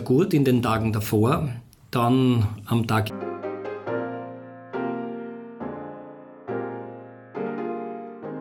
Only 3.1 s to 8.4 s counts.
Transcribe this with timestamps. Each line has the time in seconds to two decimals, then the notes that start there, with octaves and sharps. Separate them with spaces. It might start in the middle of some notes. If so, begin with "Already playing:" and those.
Already playing: G#2 G3 C4
3.20 F4 G#4
3.43 D#4 G4
3.65 G#4 C5
3.86 A#2 F3 C4 A#4 D5
4.73 C3 F3 A#3 G4 A#4
5.60 F2 D3 G#3 C4
6.48 A#2 G#3 C4 G4 A#4
7.35 D3 G3 A#3 G#4
7.46 A#4
7.58 F4 G#4
8.22 D#3 G#3 C4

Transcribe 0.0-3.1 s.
gut in den Tagen davor. Dann am Tag